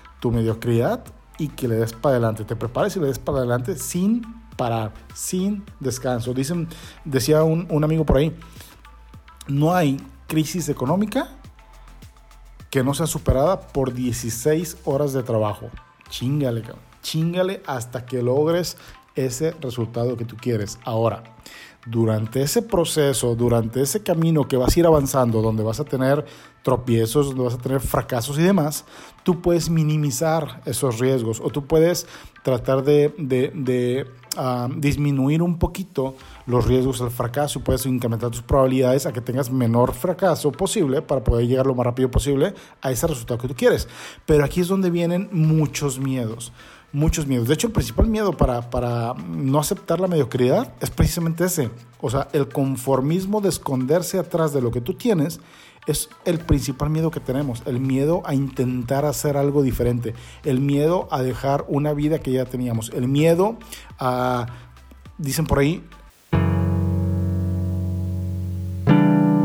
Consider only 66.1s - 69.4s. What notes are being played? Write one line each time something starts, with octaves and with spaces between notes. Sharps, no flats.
F#2 C#3 E3
C#3 E3 G3 D4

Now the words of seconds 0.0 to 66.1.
tu mediocridad y que le des para adelante. Te prepares y le des para adelante sin parar, sin descanso. Dicen, decía un, un amigo por ahí, no hay crisis económica que no sea superada por 16 horas de trabajo. Chingale, chingale hasta que logres ese resultado que tú quieres. Ahora, durante ese proceso, durante ese camino que vas a ir avanzando, donde vas a tener tropiezos, donde vas a tener fracasos y demás, tú puedes minimizar esos riesgos o tú puedes tratar de, ah, disminuir un poquito los riesgos al fracaso, puedes incrementar tus probabilidades a que tengas menor fracaso posible para poder llegar lo más rápido posible a ese resultado que tú quieres. Pero aquí es donde vienen muchos miedos muchos miedos. De hecho, el principal miedo para, para no aceptar la mediocridad es precisamente ese. O sea, el conformismo de esconderse atrás de lo que tú tienes es el principal miedo que tenemos. El miedo a intentar hacer algo diferente. El miedo a dejar una vida que ya teníamos. El miedo a, dicen por ahí,